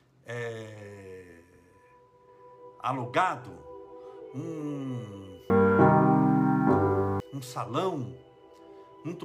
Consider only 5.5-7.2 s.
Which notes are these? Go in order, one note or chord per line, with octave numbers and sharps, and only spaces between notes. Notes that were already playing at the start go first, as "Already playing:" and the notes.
Already playing: G2 G3 A#3
C3 D#3 G3 C4 D#4
G2 D3 G3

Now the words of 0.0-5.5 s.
é, alugado um,